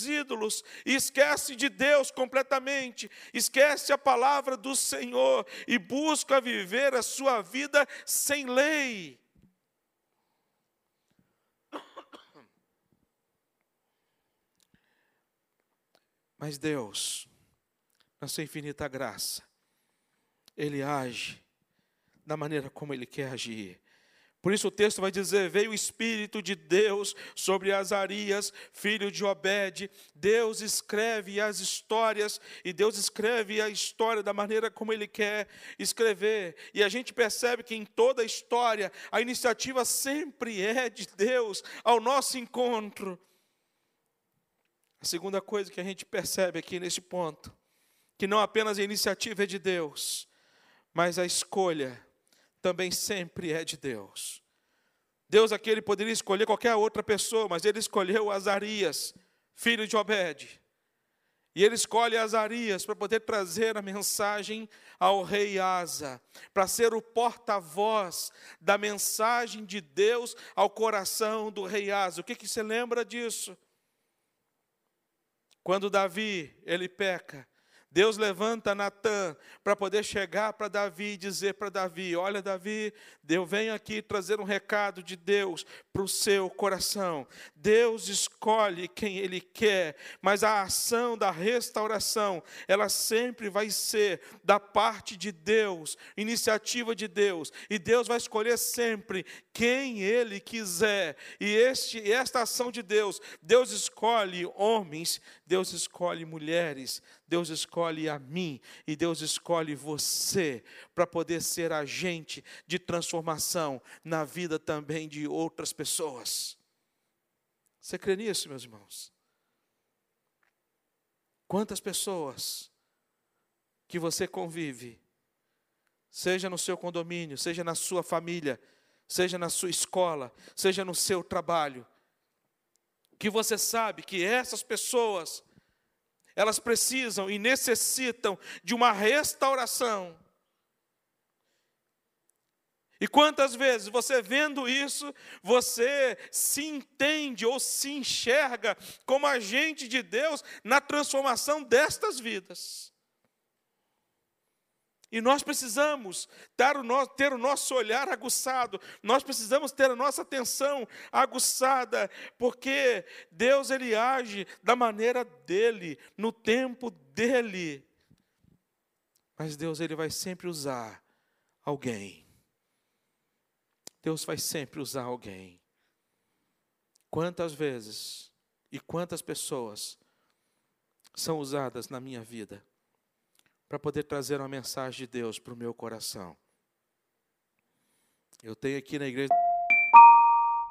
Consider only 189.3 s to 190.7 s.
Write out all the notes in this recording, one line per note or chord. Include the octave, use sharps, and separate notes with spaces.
F5
D7
A#5 D6 D#7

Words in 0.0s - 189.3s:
ídolos, e esquece de Deus completamente, esquece a palavra do Senhor e busca viver a sua vida sem lei. Mas Deus, na sua infinita graça, Ele age da maneira como Ele quer agir. Por isso o texto vai dizer: Veio o Espírito de Deus sobre Azarias, filho de Obed. Deus escreve as histórias, e Deus escreve a história da maneira como Ele quer escrever. E a gente percebe que em toda a história, a iniciativa sempre é de Deus ao nosso encontro. A segunda coisa que a gente percebe aqui neste ponto, que não apenas a iniciativa é de Deus, mas a escolha também sempre é de Deus. Deus aqui ele poderia escolher qualquer outra pessoa, mas ele escolheu Azarias, filho de Obed. E ele escolhe Azarias para poder trazer a mensagem ao rei Asa, para ser o porta-voz da mensagem de Deus ao coração do rei Asa. O que, que você lembra disso? Quando Davi, ele peca, Deus levanta Natan para poder chegar para Davi e dizer para Davi: Olha, Davi, eu venho aqui trazer um recado de Deus para o seu coração. Deus escolhe quem Ele quer, mas a ação da restauração, ela sempre vai ser da parte de Deus, iniciativa de Deus, e Deus vai escolher sempre quem Ele quiser. E este, esta ação de Deus, Deus escolhe homens, Deus escolhe mulheres, Deus escolhe a mim e Deus escolhe você para poder ser agente de transformação na vida também de outras pessoas. Você crê nisso, meus irmãos? Quantas pessoas que você convive, seja no seu condomínio, seja na sua família, seja na sua escola, seja no seu trabalho, que você sabe que essas pessoas elas precisam e necessitam de uma restauração. E quantas vezes você vendo isso, você se entende ou se enxerga como agente de Deus na transformação destas vidas? E nós precisamos ter o, nosso, ter o nosso olhar aguçado, nós precisamos ter a nossa atenção aguçada, porque Deus ele age da maneira dele, no tempo dele. Mas Deus ele vai sempre usar alguém. Deus vai sempre usar alguém. Quantas vezes e quantas pessoas são usadas na minha vida? Para poder trazer uma mensagem de Deus para o meu coração. Eu tenho aqui na Igreja